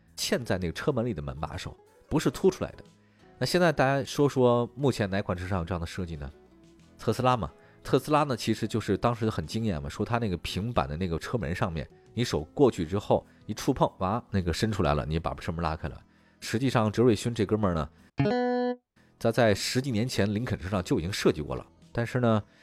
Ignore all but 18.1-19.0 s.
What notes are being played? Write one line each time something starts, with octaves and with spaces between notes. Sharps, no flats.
C#3
G#3
B3